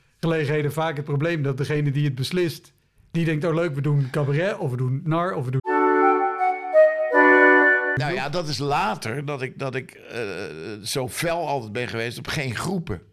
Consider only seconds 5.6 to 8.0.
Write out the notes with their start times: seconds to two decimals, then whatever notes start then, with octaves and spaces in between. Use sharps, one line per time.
5.65 D4 F#4 A4 A5
6.01 G5
6.37 F#5
6.73 D#5
7.09 D4 F#4 B4 D5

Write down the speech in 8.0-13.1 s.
Nou ja, dat is later dat ik, dat ik eh, zo fel altijd ben geweest op geen groepen.